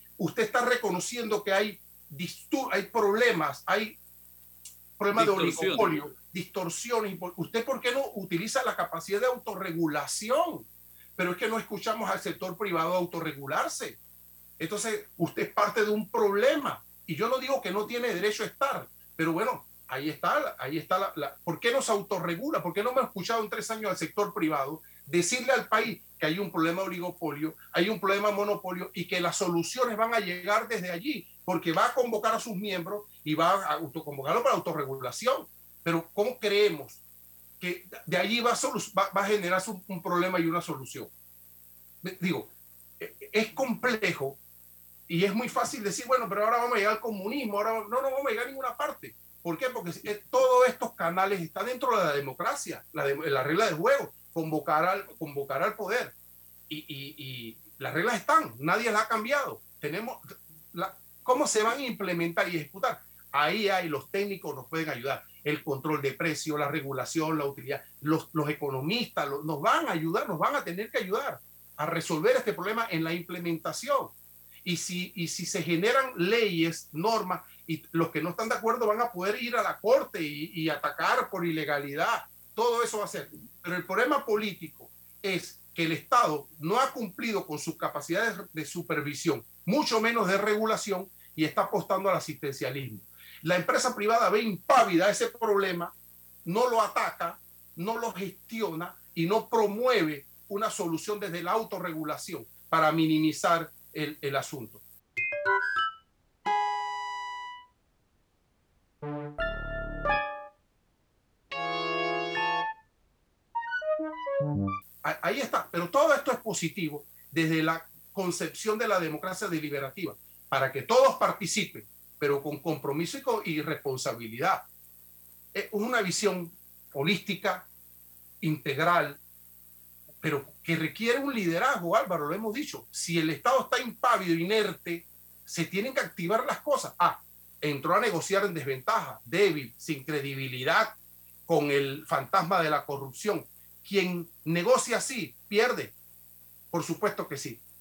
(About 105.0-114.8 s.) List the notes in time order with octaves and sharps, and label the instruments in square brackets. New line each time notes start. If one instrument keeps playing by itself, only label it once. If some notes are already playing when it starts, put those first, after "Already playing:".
[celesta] C7 D#7
D5
[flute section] G4 B5 C6 [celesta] F6 F#6
[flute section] G6 G#6
[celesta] E6 F#7
[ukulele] G#4 [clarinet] B5
[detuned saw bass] D3
[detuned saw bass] D1 [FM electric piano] E5 F6 A6
[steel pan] D5 G#5
[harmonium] E3 F4 G#4 [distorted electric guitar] C#5
[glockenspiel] A5 A6
[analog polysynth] A#5
F#6
D#5
D#4
B5
C#5
D3
G2
D6